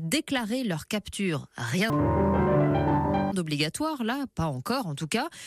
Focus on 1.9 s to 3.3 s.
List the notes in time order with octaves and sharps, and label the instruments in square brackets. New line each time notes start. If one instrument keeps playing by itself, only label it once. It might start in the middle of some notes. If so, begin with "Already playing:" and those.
Already playing: [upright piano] D3 C6
E1
G3
D2 C5
D3 D5
E5
E1
G5
G1 A5
G2
G5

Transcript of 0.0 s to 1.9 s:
déclarer leur capture. Rien